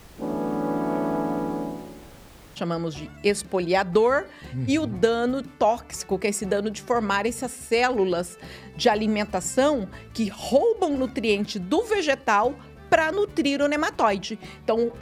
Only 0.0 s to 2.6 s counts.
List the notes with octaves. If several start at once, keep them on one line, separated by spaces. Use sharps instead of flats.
E3 F#3 A3 B3 C#4 D4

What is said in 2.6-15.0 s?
chamamos de espoliador, uhum. e o uhum. dano tóxico, que é esse dano de formar essas células de alimentação que roubam nutriente do vegetal para nutrir o nematóide. Então,